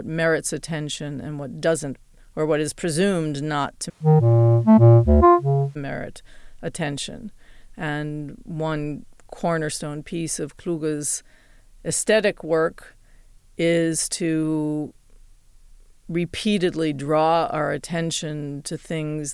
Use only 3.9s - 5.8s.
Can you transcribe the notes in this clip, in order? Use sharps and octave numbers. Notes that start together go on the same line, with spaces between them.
D#3
A#2
A3
A#2
D2
F4
C#3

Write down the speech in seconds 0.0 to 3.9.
merits attention and what doesn't, or what is presumed not to